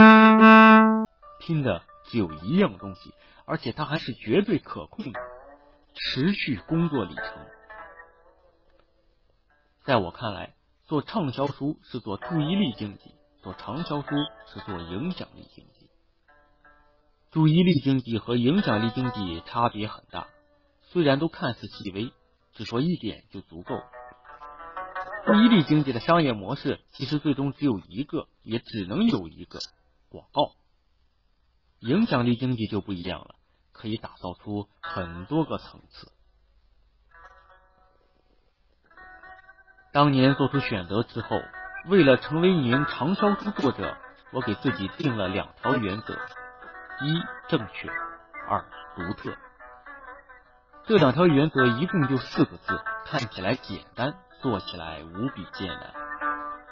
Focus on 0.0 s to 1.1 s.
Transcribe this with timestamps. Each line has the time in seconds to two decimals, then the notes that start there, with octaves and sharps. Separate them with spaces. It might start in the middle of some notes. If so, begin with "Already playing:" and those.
Already playing: A3
0.40 A3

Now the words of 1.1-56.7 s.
拼的。只有一样东西，而且它还是绝对可控的持续工作里程。在我看来，做畅销书是做注意力经济，做长销书是做影响力经济。注意力经济和影响力经济差别很大，虽然都看似细微，只说一点就足够。注意力经济的商业模式其实最终只有一个，也只能有一个广告。影响力经济就不一样了，可以打造出很多个层次。当年做出选择之后，为了成为一名畅销书作者，我给自己定了两条原则：一、正确；二、独特。这两条原则一共就四个字，看起来简单，做起来无比艰难。